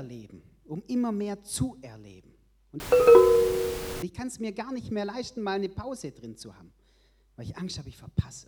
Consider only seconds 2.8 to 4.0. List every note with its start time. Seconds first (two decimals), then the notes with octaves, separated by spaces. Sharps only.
2.92 B4
3.00 A4
3.07 A#4
3.15 F#4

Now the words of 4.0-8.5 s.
ich kann es mir gar nicht mehr leisten, mal eine Pause drin zu haben, weil ich Angst habe, ich verpasse